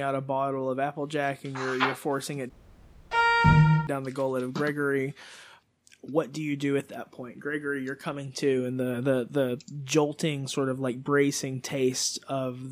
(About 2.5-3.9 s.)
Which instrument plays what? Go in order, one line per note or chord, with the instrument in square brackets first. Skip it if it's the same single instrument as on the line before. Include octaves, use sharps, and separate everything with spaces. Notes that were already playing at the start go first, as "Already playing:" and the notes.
[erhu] A#4
[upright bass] D#3 E3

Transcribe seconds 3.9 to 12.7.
down the gullet of Gregory. What do you do at that point, Gregory? You're coming to, and the the the jolting, sort of like bracing taste of